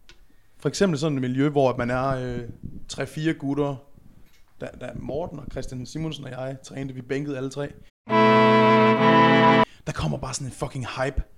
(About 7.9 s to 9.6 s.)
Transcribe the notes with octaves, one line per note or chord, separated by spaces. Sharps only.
B2 A3 E4
C3 E3 A3 E4